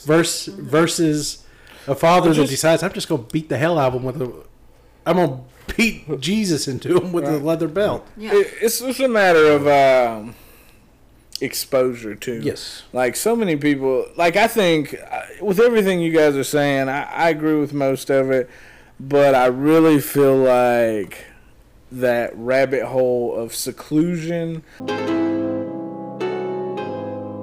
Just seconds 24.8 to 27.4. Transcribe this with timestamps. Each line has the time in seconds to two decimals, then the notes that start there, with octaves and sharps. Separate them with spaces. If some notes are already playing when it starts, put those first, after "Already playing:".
Already playing: G#2 E3 C4
24.88 G#4 C5
24.98 A4
25.07 E4 G#4
25.64 C2 C3 E3 G#3 C#4
26.21 F#4 A4
26.77 G#2 E3 C4 G#4 C5